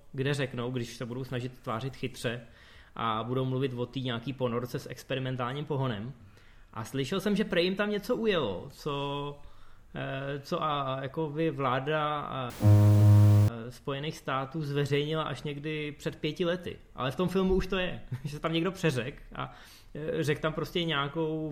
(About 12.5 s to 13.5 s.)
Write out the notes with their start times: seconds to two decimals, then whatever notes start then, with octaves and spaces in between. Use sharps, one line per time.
12.61 G#2
12.96 G#2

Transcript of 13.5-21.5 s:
Spojených států zveřejnila až někdy před pěti lety. Ale v tom filmu už to je, že se tam někdo přeřek a Eh, řekl tam prostě nějakou